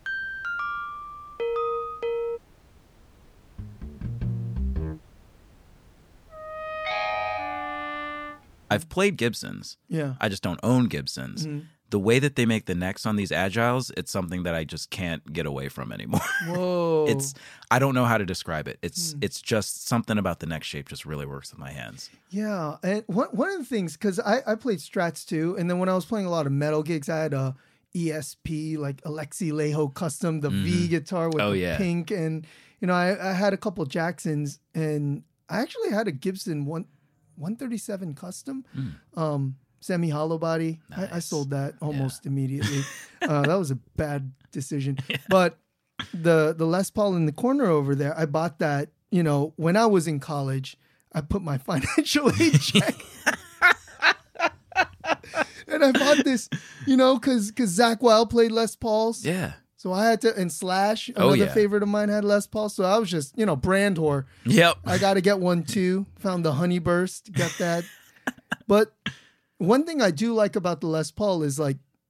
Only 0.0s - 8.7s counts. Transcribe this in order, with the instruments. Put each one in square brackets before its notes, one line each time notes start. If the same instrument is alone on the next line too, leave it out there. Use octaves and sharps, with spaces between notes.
[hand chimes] G6
F6
D6
A#4
D#6
A#4
[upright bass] G#2
D2
A#2 D3
A#2 F#3
C2
D#2 D3
[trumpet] D#5
[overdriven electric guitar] F#5 G#5
[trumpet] D4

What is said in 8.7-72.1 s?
I've played Gibsons. Yeah. I just don't own Gibsons. Mm-hmm. The way that they make the necks on these Agiles, it's something that I just can't get away from anymore. Whoa. it's I don't know how to describe it. It's Hmm. it's just something about the neck shape just really works with my hands. Yeah, and one one of the things because I I played Strats too, and then when I was playing a lot of metal gigs, I had a ESP like Alexi Laiho custom, the V guitar with Oh, yeah. pink, and you know I, I had a couple Jacksons, and I actually had a Gibson one one thirty seven custom, um, semi hollow body. I, I sold that almost immediately. uh, that was a bad decision, but the the Les Paul in the corner over there, I bought that. You know, when I was in college, I put my financial aid check. and I bought this, you know, because because Zakk Wylde played Les Pauls, Yeah. so I had to. And Slash, Oh, another yeah. favorite of mine, had Les Paul, so I was just, you know, brand whore. Yep. I got to get one too. Found the Honey Burst, got that. but one thing I do like about the Les Paul is like,